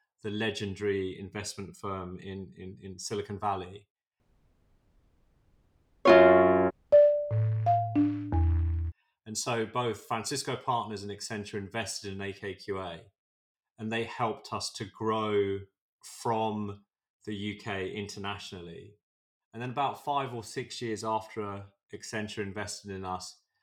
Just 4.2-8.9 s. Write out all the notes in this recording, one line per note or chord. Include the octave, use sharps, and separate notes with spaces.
F#2 F4 C#5
D5
A2
F5
D4
E2